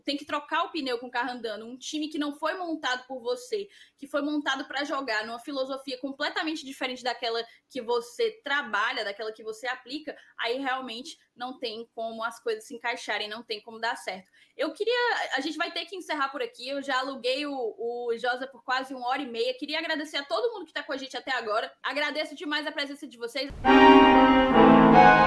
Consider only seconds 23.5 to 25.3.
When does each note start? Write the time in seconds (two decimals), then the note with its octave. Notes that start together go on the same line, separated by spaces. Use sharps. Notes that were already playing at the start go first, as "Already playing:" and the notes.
23.65 C4 C#4 D#4 G4 G5 A#5
24.11 C4
24.54 D#3 E3 A3 C4
24.93 D#4 C5 F#5 G#5